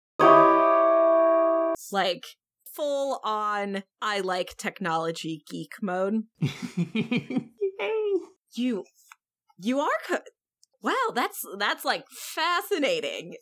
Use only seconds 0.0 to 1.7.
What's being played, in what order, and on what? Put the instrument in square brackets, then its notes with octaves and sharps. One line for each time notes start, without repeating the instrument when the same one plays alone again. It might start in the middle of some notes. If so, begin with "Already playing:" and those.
[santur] E4 G4 C#5 D#5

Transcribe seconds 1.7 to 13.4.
like, full on, I like technology geek mode. You, you are, co- wow, that's, that's like fascinating.